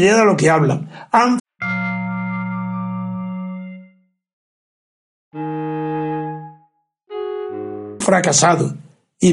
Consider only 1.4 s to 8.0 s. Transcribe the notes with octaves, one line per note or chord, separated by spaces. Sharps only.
A#2 F#3 F5 D6
D#3 G#5
F#4 G#4
G#2